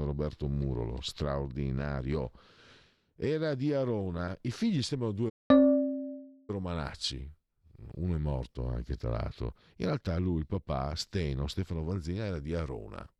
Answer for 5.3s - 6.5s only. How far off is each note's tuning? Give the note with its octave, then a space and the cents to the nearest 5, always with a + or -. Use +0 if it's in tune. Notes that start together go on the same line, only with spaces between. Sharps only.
C4 +45 D5 +0